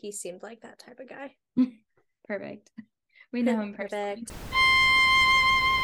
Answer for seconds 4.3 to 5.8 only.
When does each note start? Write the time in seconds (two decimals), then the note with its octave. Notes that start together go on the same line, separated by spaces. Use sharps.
4.54 C6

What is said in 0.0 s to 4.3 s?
He seemed like that type of guy. Perfect. We know him personally, Perfect.